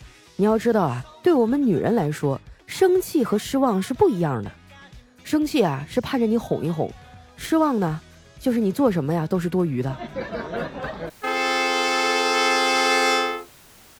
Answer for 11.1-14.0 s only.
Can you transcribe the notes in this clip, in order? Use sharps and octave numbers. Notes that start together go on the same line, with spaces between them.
C4 F4 G#4 A4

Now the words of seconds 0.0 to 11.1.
你要知道啊，对我们女人来说，生气和失望是不一样的。生气啊，是盼着你哄一哄；失望呢，就是你做什么呀都是多余的。